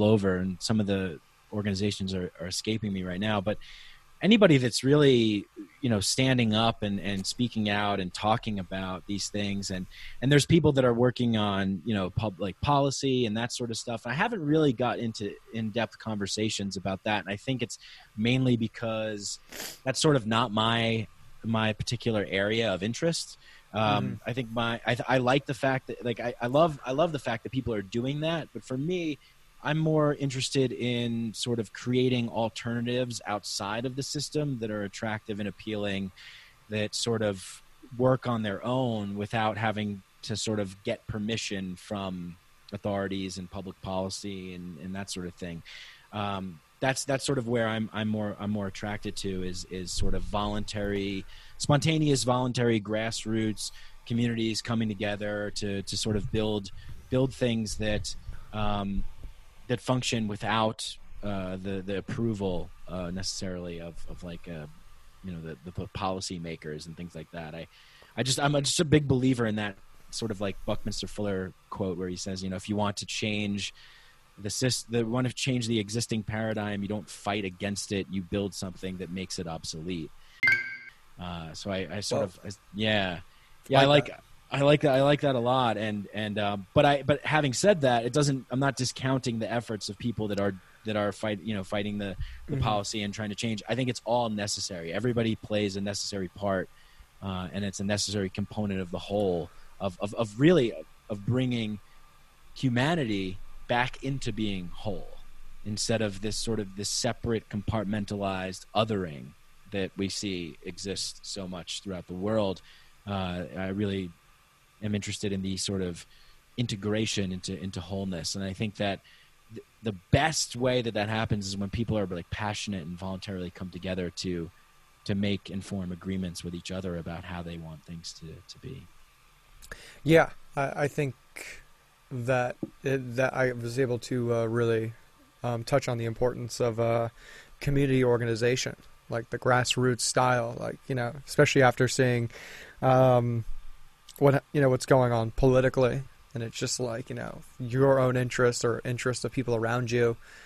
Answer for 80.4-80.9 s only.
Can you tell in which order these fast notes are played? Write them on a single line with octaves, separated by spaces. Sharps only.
C7 G6 C#7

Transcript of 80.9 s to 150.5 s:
Uh, so I, I sort Well, of, I, yeah, yeah, I like like, I like that. I like that a lot. And and um, but I, but having said that, it doesn't. I'm not discounting the efforts of people that are that are fight, you know, fighting the the Mhm. policy and trying to change. I think it's all necessary. Everybody plays a necessary part, uh, and it's a necessary component of the whole of of, of really of bringing humanity back into being whole instead of this sort of this separate compartmentalized othering that we see exist so much throughout the world uh, i really am interested in the sort of integration into into wholeness and i think that th- the best way that that happens is when people are like passionate and voluntarily come together to to make and form agreements with each other about how they want things to, to be Yeah, I, I think that it, that I was able to uh, really um, touch on the importance of uh, community organization, like the grassroots style. Like you know, especially after seeing um, what you know what's going on politically, and it's just like you know your own interests or interests of people around you.